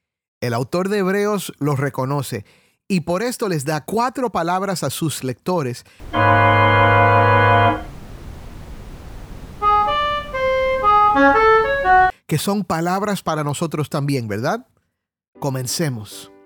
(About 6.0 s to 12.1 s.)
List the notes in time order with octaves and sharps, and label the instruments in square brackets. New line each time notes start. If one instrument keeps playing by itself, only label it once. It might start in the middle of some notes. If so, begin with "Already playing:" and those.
[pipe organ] G#2 A#3 B4 C#5 F5 C6
[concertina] G#4
D5
C5
G#4
C#4
A4
C#5
F#4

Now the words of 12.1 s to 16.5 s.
que son palabras para nosotros también, ¿verdad? Comencemos.